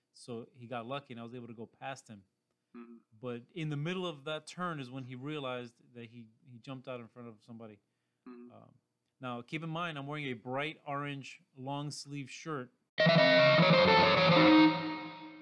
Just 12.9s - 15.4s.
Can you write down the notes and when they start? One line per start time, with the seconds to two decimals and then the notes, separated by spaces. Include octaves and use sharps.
13.00 E3 D#5
13.09 E5
13.18 C4 D#5
13.39 C#3
13.58 E3 C#5
13.73 F#2 C5
13.88 A4
13.97 F#2
14.03 C#5
14.17 E3 C#5
14.31 D#4 C5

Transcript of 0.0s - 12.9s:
So he got lucky and I was able to go past him. Mhm. But in the middle of that turn is when he realized that he, he jumped out in front of somebody. Mhm. Um, now, keep in mind, I'm wearing a bright orange long sleeve shirt